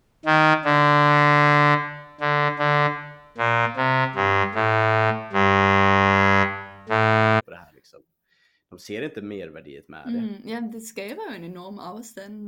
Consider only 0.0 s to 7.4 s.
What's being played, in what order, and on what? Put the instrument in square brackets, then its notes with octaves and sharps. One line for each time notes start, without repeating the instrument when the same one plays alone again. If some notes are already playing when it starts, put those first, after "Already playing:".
[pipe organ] D#3
D3
D3
D3
A#2
C3
G2
A2
G2
A2